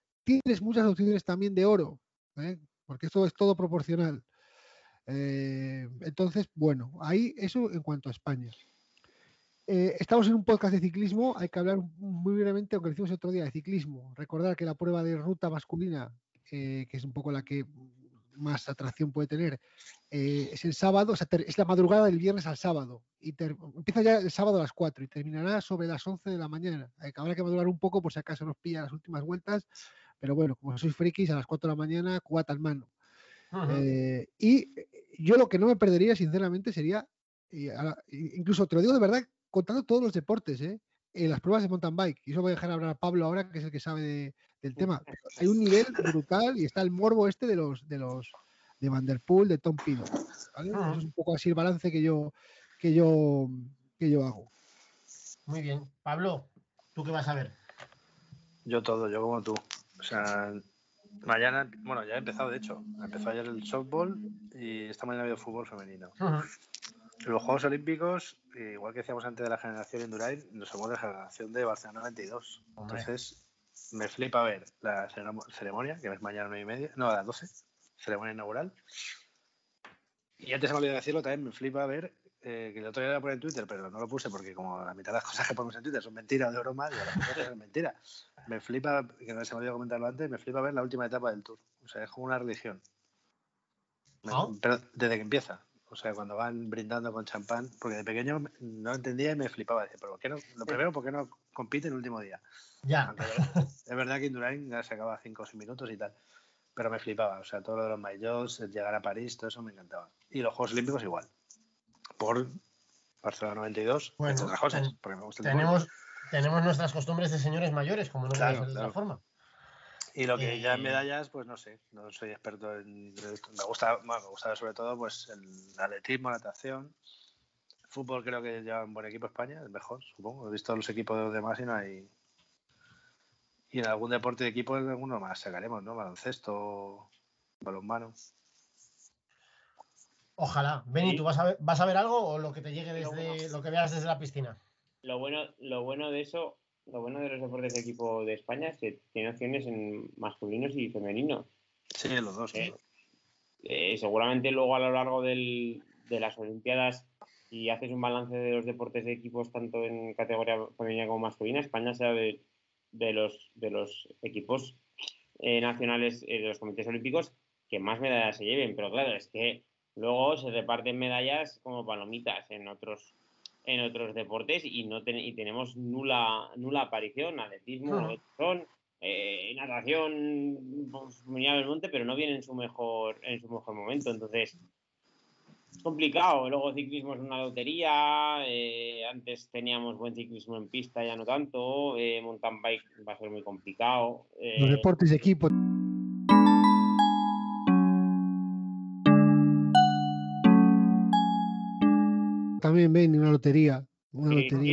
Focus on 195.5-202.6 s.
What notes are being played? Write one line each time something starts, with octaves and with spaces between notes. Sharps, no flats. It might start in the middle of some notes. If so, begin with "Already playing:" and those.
Already playing: F#3 B3 D4
G#3 B3 D4 B5
A5
B5
G#5
F#3 C#4
D3 G#3 D4
F#5
F#3 A3 C#4
G#5
G#3 D4